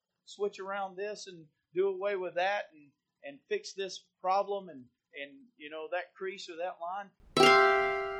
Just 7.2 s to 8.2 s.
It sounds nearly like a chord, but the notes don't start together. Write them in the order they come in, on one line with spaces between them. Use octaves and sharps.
E5 G4 F5 C6